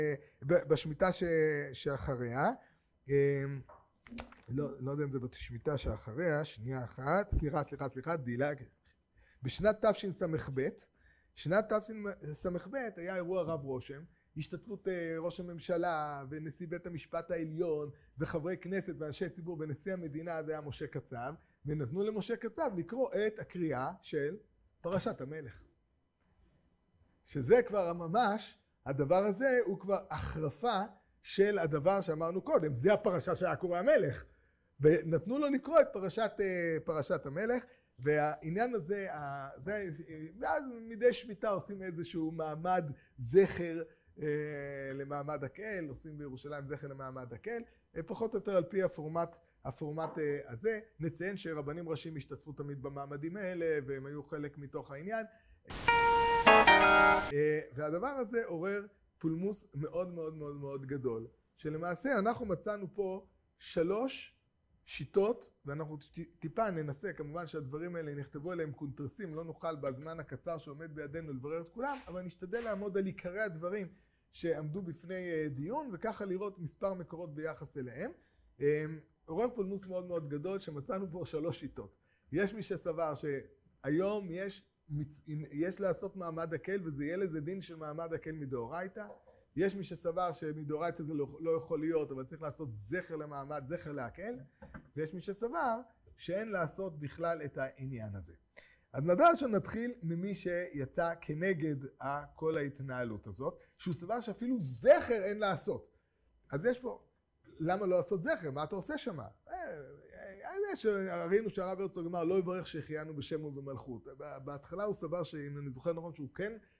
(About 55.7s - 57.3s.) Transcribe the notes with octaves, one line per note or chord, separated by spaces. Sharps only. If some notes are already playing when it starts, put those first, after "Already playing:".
A#4
A3 B3 D#4 C#5 E5 G#5
G3 D#4 F4 F#5 G5 A#5
G#4 G#5 F6